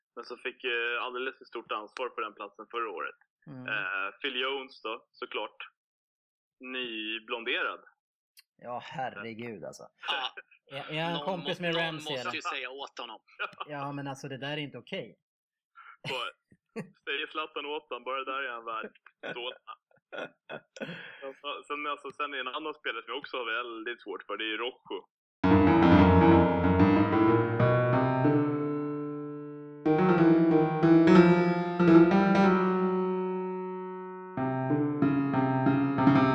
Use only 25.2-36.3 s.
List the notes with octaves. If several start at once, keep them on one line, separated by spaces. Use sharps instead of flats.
F#2
G2
E2
F2
G2
F#2
E2
F2
F#2
G2
G#2
A2
A#2
B2
C3
D3
D#3
F#3
F3
E3
D#3
E3
F#3
F3
F3
E3
F3
G3
G3
F#3
C3
D3
C#3
C3
C#3
C3
C#3
C3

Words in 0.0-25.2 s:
Men som fick eh, alldeles för stort ansvar på den platsen förra året. Mm. Eh, Phil Jones då, såklart. Nyblonderad. Ja, herregud alltså. Ah, är, är han kompis med Ramsey? Någon måste ju säga åt honom. Ja, men alltså det där är inte okej. Okay. Säger Zlatan åt honom, bara där är han värd stålarna. sen, alltså, sen är en annan spelare som jag också har väldigt svårt för, det är Rojo.